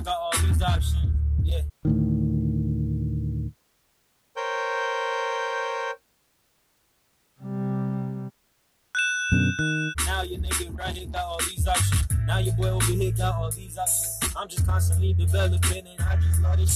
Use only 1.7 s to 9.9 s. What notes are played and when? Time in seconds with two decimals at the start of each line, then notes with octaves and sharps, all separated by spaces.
1.85 D2 A2 D#3
4.37 A#4 C5 C#5 G5 G6
7.40 C3 G3
8.95 F#6 G6 E7
9.32 F#2 B2 D3
9.59 D#3 F#6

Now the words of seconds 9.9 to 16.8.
Now your nigga right here got all these options. Now your boy over here got all these options. I'm just constantly developing and I just love this